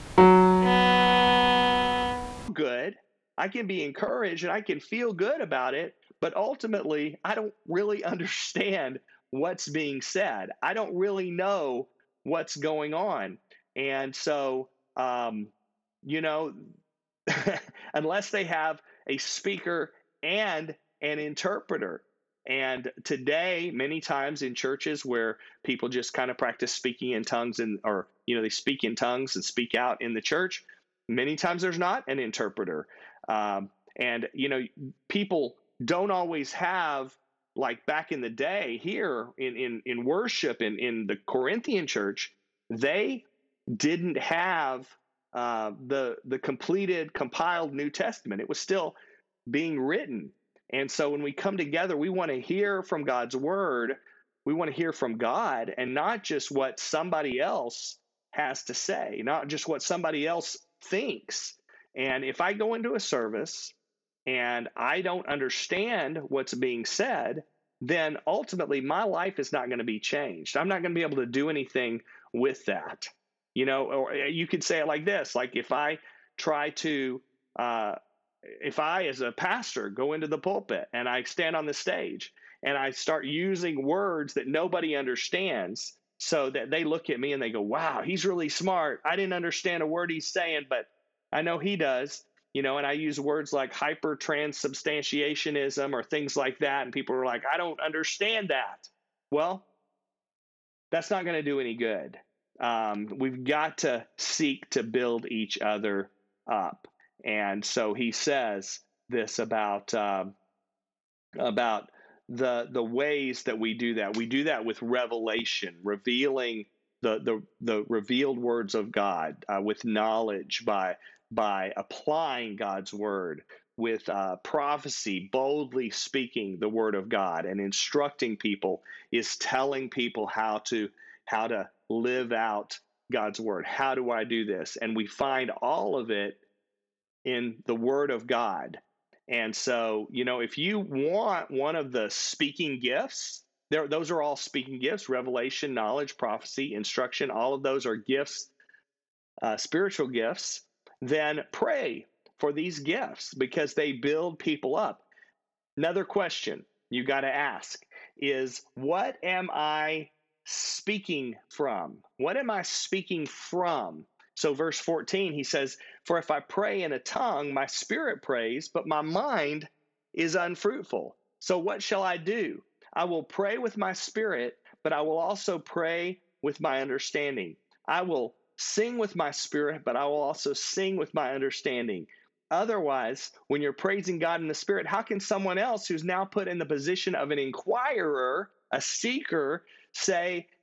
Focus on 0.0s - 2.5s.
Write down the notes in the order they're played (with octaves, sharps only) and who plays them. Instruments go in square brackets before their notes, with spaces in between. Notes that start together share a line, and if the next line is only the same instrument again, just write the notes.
[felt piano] F#3
[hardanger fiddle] B3